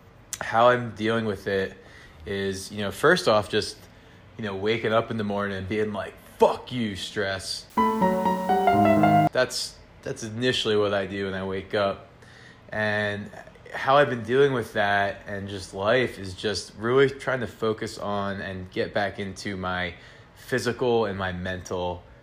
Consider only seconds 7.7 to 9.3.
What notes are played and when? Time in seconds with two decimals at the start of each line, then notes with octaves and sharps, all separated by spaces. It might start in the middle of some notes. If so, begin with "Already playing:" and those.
7.77 A3 B5
8.01 F#3 A#5
8.25 F#3 A#5
8.49 G3 F#5
8.67 F5
8.73 G#2
8.85 E5
8.97 D#3
9.03 F5